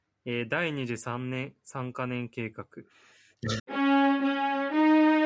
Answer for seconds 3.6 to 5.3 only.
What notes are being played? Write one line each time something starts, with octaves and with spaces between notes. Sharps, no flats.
C#4
C#4
D#4